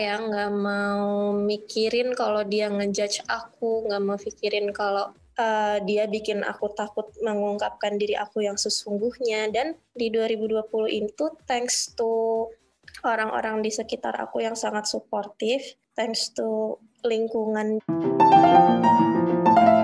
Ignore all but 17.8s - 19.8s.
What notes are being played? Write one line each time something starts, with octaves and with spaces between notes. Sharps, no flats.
E3
C3
E3 A5
E3 G5
F5
F3 G5
A#2
A2 A#5
E3
F3
F3
A2 A5
F5
A2
E5